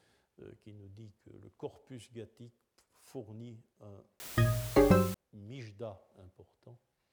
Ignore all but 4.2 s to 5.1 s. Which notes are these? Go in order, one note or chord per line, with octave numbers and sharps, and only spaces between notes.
G#1 A#2 D#5 G#6
G1 D4 G4 G#4 C#5 C7
G2 F#3 G3 C5 E6